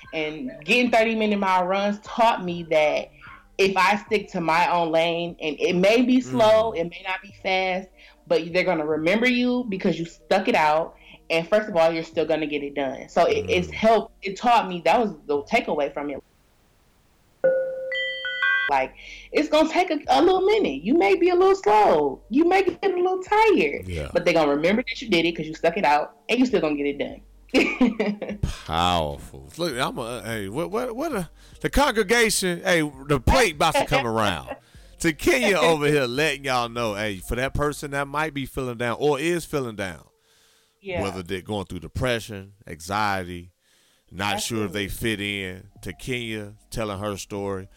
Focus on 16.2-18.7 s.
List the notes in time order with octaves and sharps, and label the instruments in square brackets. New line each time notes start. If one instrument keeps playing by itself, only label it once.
[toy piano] C5
[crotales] B6 G7
F#6
C#6 F#6 G6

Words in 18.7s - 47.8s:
Like it's gonna take a, a little minute. You may be a little slow. You may get a little tired. Yeah. But they're gonna remember that you did it because you stuck it out, and you're still gonna get it done. Powerful. Look, I'm a hey. What what what? A, the congregation. Hey, the plate about to come around. Takenya over here, letting y'all know, hey, for that person that might be feeling down or is feeling down, yeah. whether they're going through depression, anxiety, not sure if they fit in. Takenya telling her story.